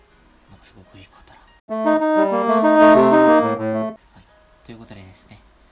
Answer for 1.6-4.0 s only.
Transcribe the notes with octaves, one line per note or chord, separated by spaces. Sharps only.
A3
D#4
D#4
G3
A#3
A3
D#4
A3
C3
D#4
A#3
A2
A2
A3